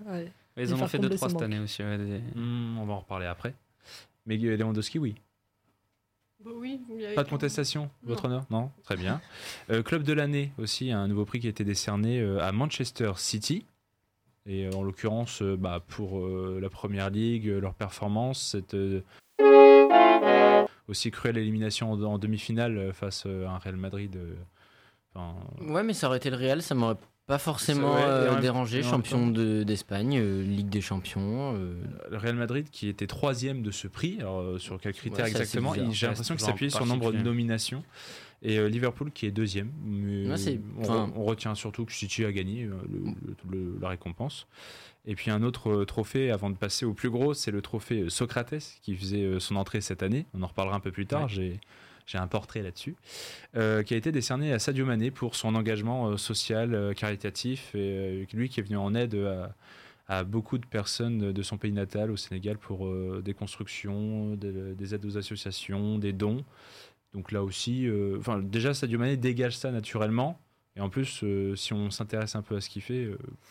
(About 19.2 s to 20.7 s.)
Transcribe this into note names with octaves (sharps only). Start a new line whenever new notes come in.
C#4 G#4
A3 C#4 E4 F4
B2 G#3 C#4